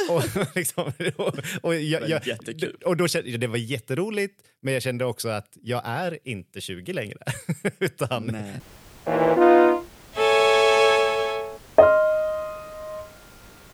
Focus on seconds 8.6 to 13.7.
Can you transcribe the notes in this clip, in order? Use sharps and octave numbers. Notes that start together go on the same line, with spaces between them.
D#2 A#2 E3
B3 D#4 F4
A4 C#5 E5 G#5
D#5 C6 F6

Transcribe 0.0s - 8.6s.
och, liksom, och, och jag, jag, jättekul. och då kände, det var jätteroligt, men jag kände också att jag är inte 20 längre. Utan, Nej.